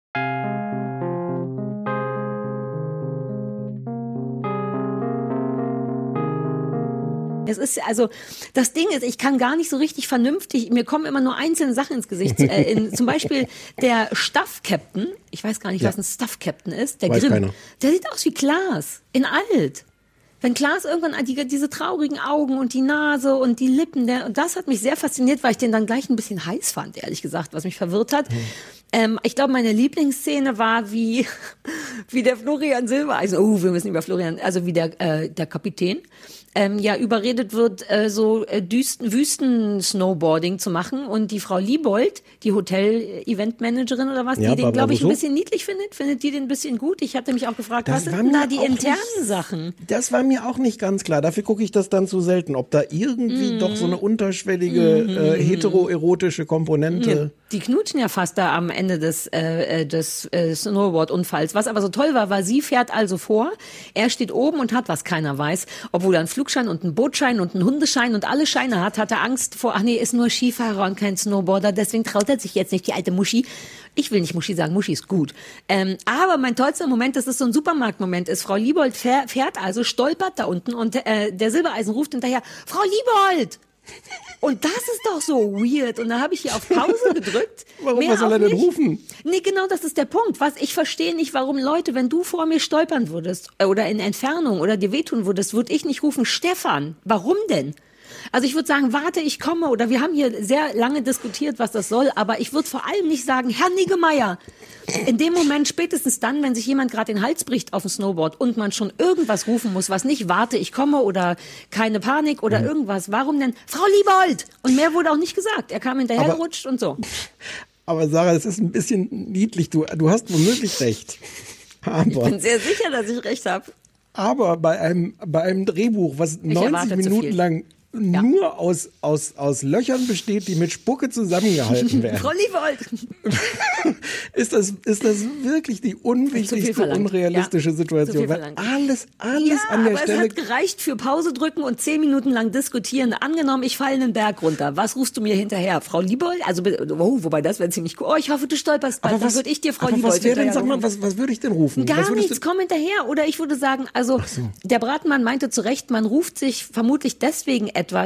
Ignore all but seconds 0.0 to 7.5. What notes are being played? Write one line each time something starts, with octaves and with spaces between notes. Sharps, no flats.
C3 F5 G#5
G#3
C3
F3
C3
G#3
C3 G#4 C5
G#3
C3
D#3
C3
G#3
C3
A#3
C3
G3 G#4
C3
A#3
C3
A#3
C3
D#3 G#4
C3
A#3
D#3
A#3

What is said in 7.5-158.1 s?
Es ist also das Ding ist, ich kann gar nicht so richtig vernünftig. Mir kommen immer nur einzelne Sachen ins Gesicht. Äh, in, zum Beispiel der Staff Captain. Ich weiß gar nicht, Ja. was ein Staff Captain ist. Der Weiß Grimm. keiner. Der sieht aus wie Klaas in alt. Wenn Klaas irgendwann die, diese traurigen Augen und die Nase und die Lippen, der, und das hat mich sehr fasziniert, weil ich den dann gleich ein bisschen heiß fand, ehrlich gesagt, was mich verwirrt hat. Ähm, ich glaube, meine Lieblingsszene war, wie, wie der Florian Silbereisen, oh, wir müssen über Florian, also wie der, äh, der Kapitän, ähm, ja überredet wird, äh, so äh, Düsten, Wüsten-Snowboarding zu machen und die Frau Liebold, die Hotel-Event-Managerin oder was, Ja, die den, glaube ich, ein bisschen niedlich findet, findet die den ein bisschen gut? Ich hatte mich auch gefragt, Das was sind denn da die internen nicht- Sachen? Das war mir auch nicht ganz klar. Dafür gucke ich das dann zu selten. Ob da irgendwie doch so eine unterschwellige äh, heteroerotische Komponente. Die knutschen ja fast da am Ende des, äh, äh, des äh, Snowboard-Unfalls. Was aber so toll war, war, sie fährt also vor, er steht oben und hat, was keiner weiß, obwohl er einen Flugschein und einen Bootschein und einen Hundeschein und alle Scheine hat, hat er Angst vor, ach nee, ist nur Skifahrer und kein Snowboarder, deswegen traut er sich jetzt nicht, die alte Muschi. Ich will nicht Muschi sagen, Muschi ist gut. Ähm, aber mein tollster Moment, das ist so ein Supermarktmoment, ist, Frau Liebold fährt, fährt also, stolpert da unten und äh, der Silbereisen ruft hinterher, Frau Liebold! Und das ist doch so weird. Und da habe ich hier auf Pause gedrückt. Warum? Mehr Was soll er denn nicht. rufen? Nee, genau das ist der Punkt. Was ich verstehe nicht, warum Leute, wenn du vor mir stolpern würdest äh, oder in Entfernung oder dir wehtun würdest, würde ich nicht rufen, Stefan. Warum denn? Also ich würde sagen, warte, ich komme. Oder wir haben hier sehr lange diskutiert, was das soll. Aber ich würde vor allem nicht sagen, Herr Niggemeier. In dem Moment, spätestens dann, wenn sich jemand gerade den Hals bricht auf dem Snowboard und man schon irgendwas rufen muss, was nicht, warte, ich komme oder keine Panik oder Mhm. irgendwas. Warum denn, Frau Liebold? Und mehr wurde auch nicht gesagt. Er kam hinterhergerutscht und so. Aber Sarah, es ist ein bisschen niedlich. Du, du hast womöglich recht. Ich Aber, bin sehr sicher, dass ich recht habe. aber bei einem, bei einem Drehbuch, was 90 erwarte zu Minuten viel. Lang nur aus, aus, aus Löchern besteht, die mit Spucke zusammengehalten werden. Frau Liebold. ist das, ist das wirklich die unwichtigste, unrealistische Ja, Situation? Weil alles, alles Ja, an der aber Stelle. es hat gereicht für Pause drücken und zehn Minuten lang diskutieren. Angenommen, ich falle einen Berg runter. Was rufst du mir hinterher? Frau Liebold? Also, oh, wobei das wäre ziemlich cool. Oh, ich hoffe, du stolperst bald. Dann würde ich dir Frau Liebold was denn, sag mal, was, was würde ich denn rufen? was Gar nichts, komm hinterher. Oder ich würde sagen, also der Bratmann meinte zu Recht, man ruft sich vermutlich deswegen etwas